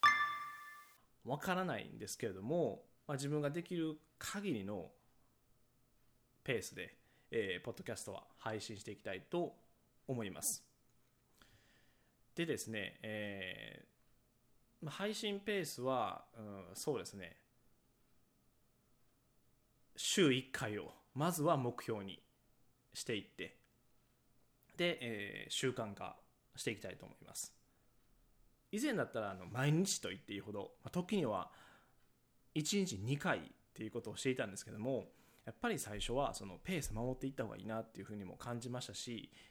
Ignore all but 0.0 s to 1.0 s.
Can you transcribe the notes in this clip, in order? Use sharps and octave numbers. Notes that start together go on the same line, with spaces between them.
D6 A6 C7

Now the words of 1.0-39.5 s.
わからないんですけれども、まあ、自分ができる限りのペースで、えーポッドキャストは配信していきたいと思います。でですね、えー配信ペースは、うん、そうですね。週1回をまずは目標に していってで、えー習慣化していきたいと思います。以前だったらあの毎日と言っていいほど、まあ時には 1日2回っ ていうことをしていたんですけどもやっぱり最初はそのペース守っていった方がいいなっていうふうにも感じましたし